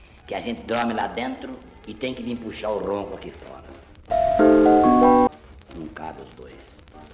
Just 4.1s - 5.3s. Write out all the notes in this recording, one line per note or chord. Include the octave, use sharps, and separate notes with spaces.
E5 F5
A3 D#4 G4 A4 C5 F6
D#5 F#5
B3 D4 F#4 C#6
B4 G5 B5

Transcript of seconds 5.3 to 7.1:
Não cabe os dois.